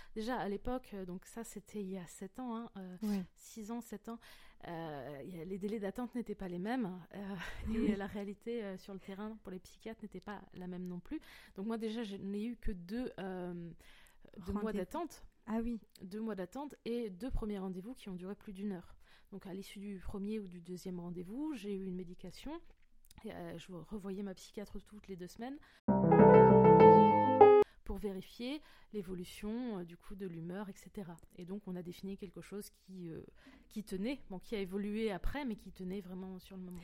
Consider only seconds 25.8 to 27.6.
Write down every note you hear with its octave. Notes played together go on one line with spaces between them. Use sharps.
C2
E3
G#4
C2 A4
B4
C3 A4
C2 A4
E3 A4
G#2 A4
G#3
G#2
C4
G#4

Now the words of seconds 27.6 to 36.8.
pour vérifier l'évolution euh, du coup de l'humeur, etc. Et donc on a défini quelque chose qui, euh, qui tenait, bon, qui a évolué après, mais qui tenait vraiment sur le moment.